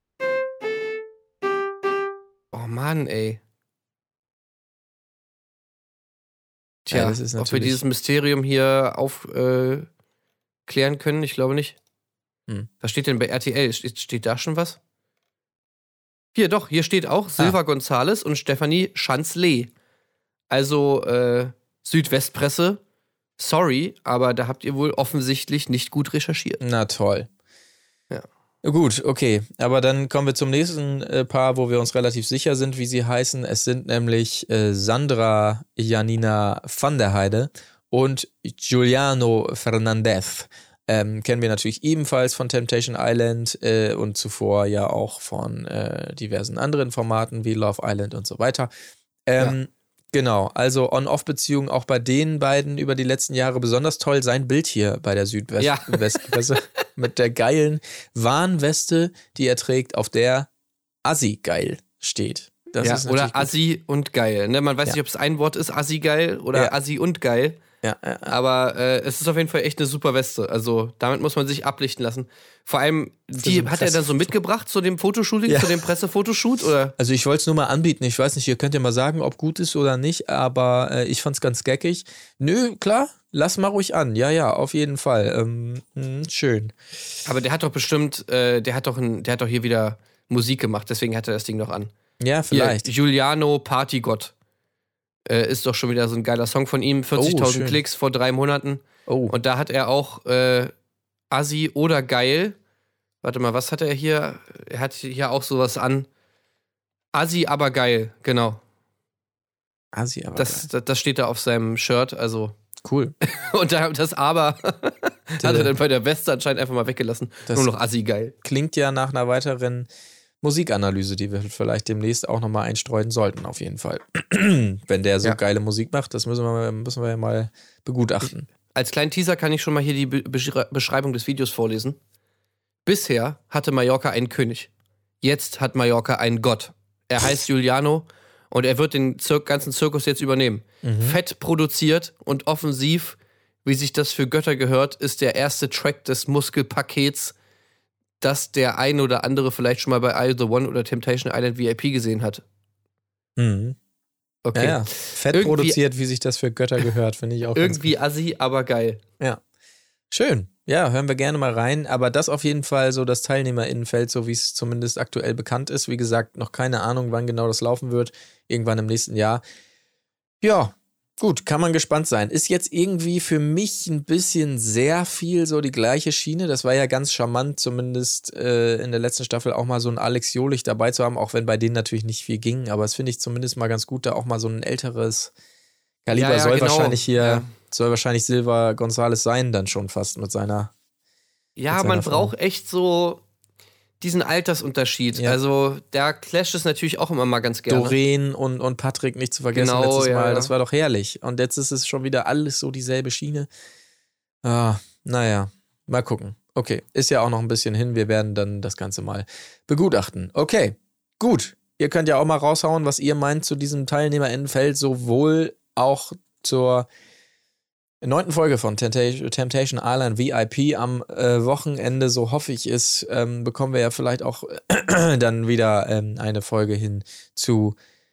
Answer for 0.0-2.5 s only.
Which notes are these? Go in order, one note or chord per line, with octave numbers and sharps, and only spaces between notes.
C5
A4
G4
G4